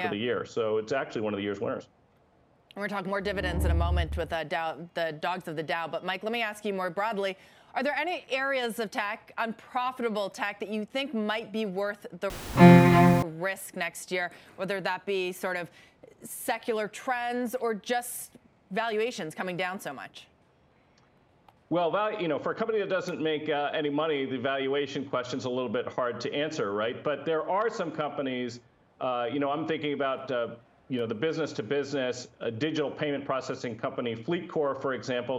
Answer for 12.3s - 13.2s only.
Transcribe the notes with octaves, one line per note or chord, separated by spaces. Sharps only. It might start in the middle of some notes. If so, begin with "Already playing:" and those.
C3 F3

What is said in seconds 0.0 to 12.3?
for the year. So it's actually one of the year's winners. And we're talking more dividends in a moment with uh, Dow, the dogs of the Dow. But Mike, let me ask you more broadly: Are there any areas of tech, unprofitable tech, that you think might be worth the